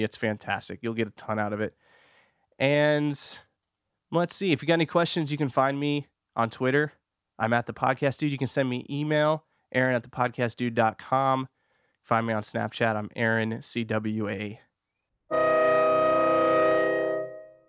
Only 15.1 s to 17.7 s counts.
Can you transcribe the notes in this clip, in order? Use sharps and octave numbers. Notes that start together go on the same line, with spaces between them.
C3 E3 D#5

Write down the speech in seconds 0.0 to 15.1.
It's fantastic. You'll get a ton out of it. And let's see. If you got any questions, you can find me on Twitter. I'm at the podcast dude. You can send me email, Aaron at the podcastdude.com. Find me on Snapchat. I'm Aaron CWA.